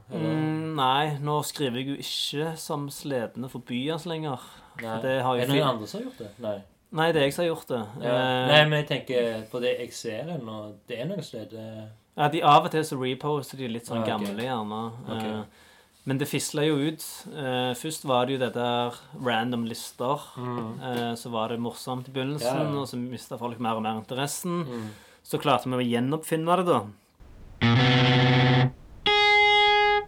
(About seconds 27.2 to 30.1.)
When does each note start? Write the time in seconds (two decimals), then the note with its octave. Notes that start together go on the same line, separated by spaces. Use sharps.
27.63 A#2
27.76 C3 B3
29.07 G#4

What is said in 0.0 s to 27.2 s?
Eller? Mm, nei, nå skriver jeg jo ikke som sledende for byas lenger. Nei. det har jo er det noen andre som har gjort det? Nei. Nei, det er jeg som har gjort det. Ja. Eh, Nei, men jeg tenker på det jeg ser den, og det er noen slede... ja, de Av og til så reposter de litt sånn Ah, ok. gamle, gjerne. Ok. Eh, men det fisla jo ut. Eh, først var det jo det der random lister. Eh, så var det morsomt i begynnelsen, Mm. Ja, ja. og så mista folk mer og mer interessen. Mm. Så klarte vi å gjenoppfinne det, da.